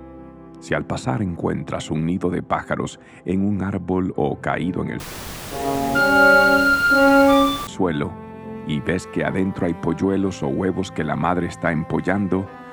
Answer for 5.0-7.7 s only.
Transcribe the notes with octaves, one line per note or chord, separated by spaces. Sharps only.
D#2 C#3
G3 C#4 F6
C#4
D6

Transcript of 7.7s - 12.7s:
suelo, y ves que adentro hay polluelos o huevos que la madre está empollando,